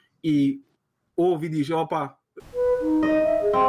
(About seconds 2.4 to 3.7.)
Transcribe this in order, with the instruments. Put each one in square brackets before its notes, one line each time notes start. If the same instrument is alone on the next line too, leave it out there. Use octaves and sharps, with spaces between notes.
[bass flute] B4
D#4
[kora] D#5
[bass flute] E5
G#4
[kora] C4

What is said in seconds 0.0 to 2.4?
e ouve e diz, opa,